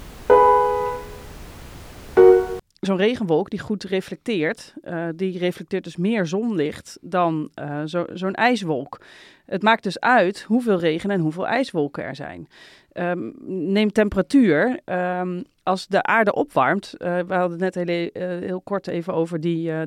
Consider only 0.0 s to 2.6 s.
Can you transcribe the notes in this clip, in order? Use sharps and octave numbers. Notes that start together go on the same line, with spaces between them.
G#4 B4
F#4 A#4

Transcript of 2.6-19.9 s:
zo'n regenwolk die goed reflecteert, uh, die reflecteert dus meer zonlicht dan uh, zo, zo'n ijswolk. Het maakt dus uit hoeveel regen en hoeveel ijswolken er zijn. Um, neem temperatuur. Um, als de aarde opwarmt, uh, we hadden net heel, heel kort even over die,